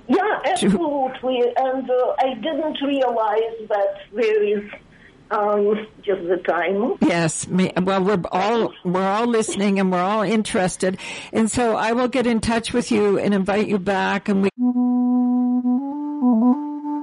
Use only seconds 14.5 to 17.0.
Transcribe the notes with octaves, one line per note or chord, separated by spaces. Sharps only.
B3
B3
B3
C#4
D4
B3
A3
B3
D4
D4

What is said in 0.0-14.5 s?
Yeah, absolutely. And uh, I didn't realize that there is um, just the time. Yes, me, well, we're all we're all listening and we're all interested, and so I will get in touch with you and invite you back, and we